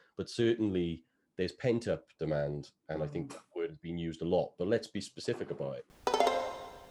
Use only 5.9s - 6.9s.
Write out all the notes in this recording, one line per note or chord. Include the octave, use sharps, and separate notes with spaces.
B4
A4
F5
C5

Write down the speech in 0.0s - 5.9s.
But certainly there's pent up demand, and I think that word has been used a lot. But let's be specific about it.